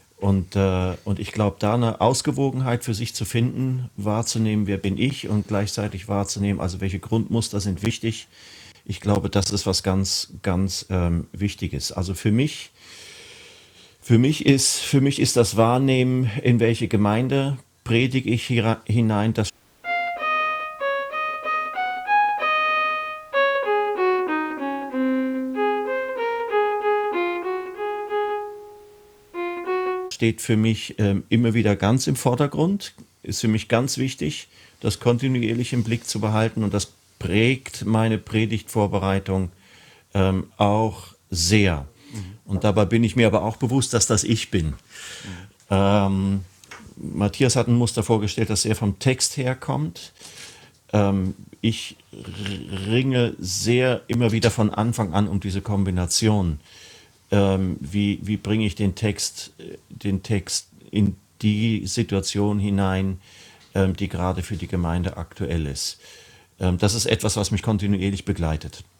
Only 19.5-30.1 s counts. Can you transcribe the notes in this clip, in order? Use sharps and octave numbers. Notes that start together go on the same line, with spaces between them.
F5
D#5
C#5
D#5
D#5
F#5
G#5
D#5
C#5
G#4
F#4
D#4
C#4
C4
G#4
C5
A#4
G#4
G#4
F4
F#4
G#4
G#4
F4
F#4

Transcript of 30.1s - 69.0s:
steht für mich ähm, immer wieder ganz im Vordergrund. Ist für mich ganz wichtig, das kontinuierlich im Blick zu behalten und das prägt meine Predigtvorbereitung ähm, auch sehr. Und dabei bin ich mir aber auch bewusst, dass das ich bin. Ähm, Matthias hat ein Muster vorgestellt, das sehr vom Text herkommt. Ähm, ich ringe sehr immer wieder von Anfang an um diese Kombination. Ähm, wie, wie bringe ich den Text, den Text in die Situation hinein, ähm, die gerade für die Gemeinde aktuell ist. Ähm, das ist etwas, was mich kontinuierlich begleitet.